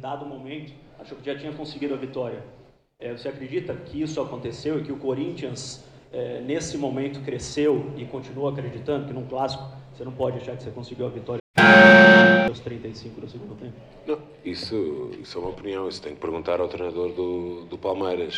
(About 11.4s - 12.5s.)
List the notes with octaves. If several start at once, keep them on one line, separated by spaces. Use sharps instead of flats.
A#2 F#3 G#3 A3 C#5 G5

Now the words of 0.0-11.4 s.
dado momento, achou que já tinha conseguido a vitória. É, você acredita que isso aconteceu e que o Corinthians é, nesse momento cresceu e continua acreditando que num clássico você não pode achar que você conseguiu a vitória